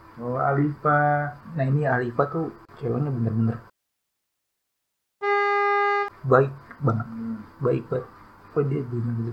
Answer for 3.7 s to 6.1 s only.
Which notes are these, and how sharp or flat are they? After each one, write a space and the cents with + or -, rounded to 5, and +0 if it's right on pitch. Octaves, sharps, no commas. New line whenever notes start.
G#4 -40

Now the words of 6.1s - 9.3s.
baik banget. Hmm. baik. Banget kok dia bener-bener